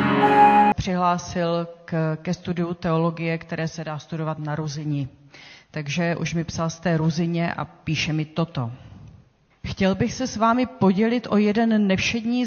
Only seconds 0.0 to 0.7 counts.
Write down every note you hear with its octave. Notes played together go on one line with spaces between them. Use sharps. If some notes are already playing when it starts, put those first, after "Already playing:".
Already playing: F#2 C#3 G#3 D4 F#4
G#5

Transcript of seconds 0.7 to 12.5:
přihlásil k, ke studiu teologie, které se dá studovat na Ruzini. Takže už mi psal z té Ruzině a píše mi toto. Chtěl bych se s vámi podělit o jeden nevšední